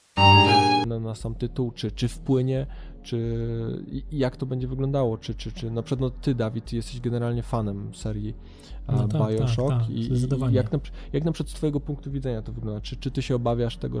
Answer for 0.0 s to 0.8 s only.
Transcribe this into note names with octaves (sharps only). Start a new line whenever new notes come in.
G2 G3 A#5
G#2 G#3
A#2 A#3 G#5